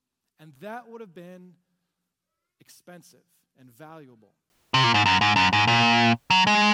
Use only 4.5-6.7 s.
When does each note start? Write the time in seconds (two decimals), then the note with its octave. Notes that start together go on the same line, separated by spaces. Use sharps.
4.74 C3
4.84 A#2
4.94 G#2
5.06 F#2
5.21 G#2
5.36 F#2
5.53 G#2
5.67 A#2
6.30 F#3
6.47 G#3